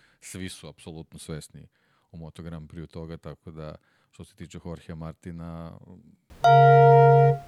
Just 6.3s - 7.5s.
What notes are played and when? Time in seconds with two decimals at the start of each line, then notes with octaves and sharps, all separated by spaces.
6.44 C#3 A#4 F5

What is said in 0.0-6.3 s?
svi su apsolutno svesni u Moto Grand Prix toga, tako da što se tiče Jorge Martina,